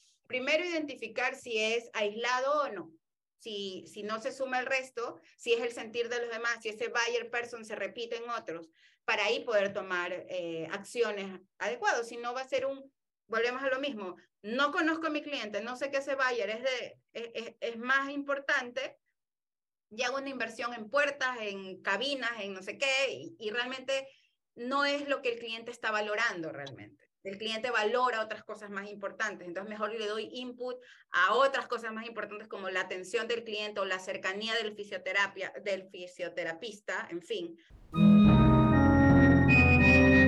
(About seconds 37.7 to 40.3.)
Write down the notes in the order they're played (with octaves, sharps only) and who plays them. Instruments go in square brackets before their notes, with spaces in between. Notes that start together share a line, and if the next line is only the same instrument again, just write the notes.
[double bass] E3 G#3 [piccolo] D#6
[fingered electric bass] G1 A3 [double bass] C2 [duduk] D#4
[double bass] F1 [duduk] C#4 [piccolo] A#6
[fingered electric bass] F3 A#3 C4
[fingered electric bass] E2 D3 [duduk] B3 [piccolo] D#7
[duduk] G3 [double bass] C4 [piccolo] A#6